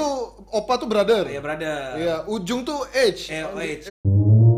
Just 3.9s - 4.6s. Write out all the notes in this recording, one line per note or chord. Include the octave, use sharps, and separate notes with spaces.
G2
G#2
A2
A#2